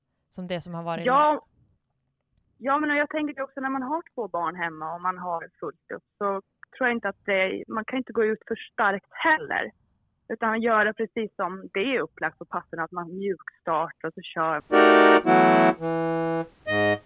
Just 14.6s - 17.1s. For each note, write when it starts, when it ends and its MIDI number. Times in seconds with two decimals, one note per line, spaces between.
14.72 15.17 57
14.72 15.17 63
14.72 15.17 66
14.72 15.17 67
14.72 15.17 70
14.72 15.17 74
15.26 15.69 52
15.26 15.69 54
15.26 15.69 57
15.26 15.69 59
15.26 15.69 64
15.26 15.69 66
15.80 16.41 52
16.68 16.93 44
16.68 16.93 75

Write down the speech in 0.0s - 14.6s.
Som det som har varit nu? Ja, ja men jag tänker också när man har två barn hemma och man har fullt upp så tror jag inte att det, man kan inte gå ut för starkt heller. Utan göra precis som det är upplagt på passen, att man mjukstartar och så kör